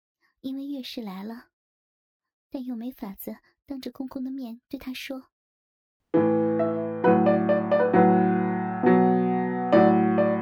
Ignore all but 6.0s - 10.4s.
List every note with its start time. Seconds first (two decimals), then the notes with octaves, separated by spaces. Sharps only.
6.14 A2 E3
6.59 E5
7.04 F#3 B4
7.07 A2
7.26 D5
7.49 D5
7.71 D5
7.79 B4
7.93 A2 F#3 B4
8.83 B2 F#3
9.72 A2 F#3 D5
10.18 D5